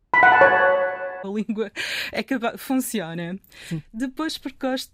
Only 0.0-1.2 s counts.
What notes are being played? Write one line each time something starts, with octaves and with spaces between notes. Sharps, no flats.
B5
F#5
A5
C#5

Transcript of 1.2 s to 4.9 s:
a língua é que funciona. Sim. Depois, porque gosto